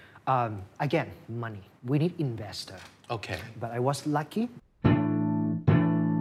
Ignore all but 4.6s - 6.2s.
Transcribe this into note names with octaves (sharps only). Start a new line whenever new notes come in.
A2 E3 A3 D4
A2 E3 A3 D4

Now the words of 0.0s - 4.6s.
um, again, money. We need investor. okay But I was lucky.